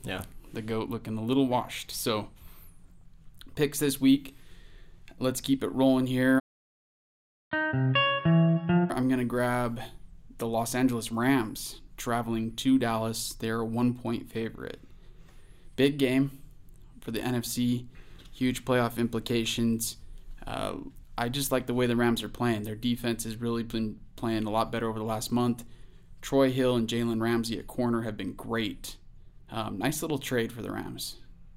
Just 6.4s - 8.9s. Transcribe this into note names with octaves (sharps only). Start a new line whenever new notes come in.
D#4
C3
C#5
E3
F3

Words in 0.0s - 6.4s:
Yeah. the goat, looking a little washed. So, picks this week. Let's keep it rolling here.